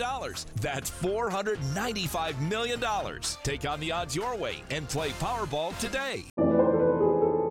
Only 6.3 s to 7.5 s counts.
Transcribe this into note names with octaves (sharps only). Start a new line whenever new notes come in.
F2 E3 A3 C4 D5
B4
C5
A4
B4
G#4
A4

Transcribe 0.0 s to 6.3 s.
That's $495 million. Take on the odds your way and play Powerball today.